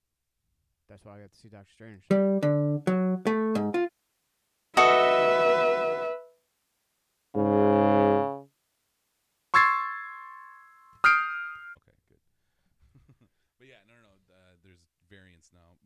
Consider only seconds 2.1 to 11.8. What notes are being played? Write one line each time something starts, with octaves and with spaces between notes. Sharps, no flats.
G3
D3
F#3
A3
G#2
F4
F#4 A4 B4 D#5 E5
G#2 C#3
C6 C#6 E6 G#6 A6 C7
D#6 F6 G6 C7 D7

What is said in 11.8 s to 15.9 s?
Okay, good. but yeah, no, no, no. Uh, there's variants now.